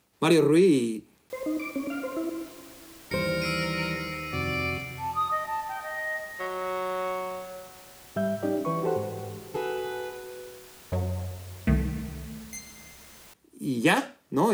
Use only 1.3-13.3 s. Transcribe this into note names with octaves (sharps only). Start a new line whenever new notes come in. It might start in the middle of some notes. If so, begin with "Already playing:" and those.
C5
D#4
D6
C#4
F5
C5
E4
D#2 E3 G3 A#4 C5 A#6 C#7
E6 C7 D#7
F2 C3 F#4 D5
A5
D#6
D#5
A5
G5
D#5
F#3
G#2 G3 E5 G6
C#4 D#4 G4 D5
E3 B4 C#6
F#4 G4 A4 C5 F#5
G#2
F#4 G#4 A4 B4
F#2 F#3
C2 D#3 A3
C7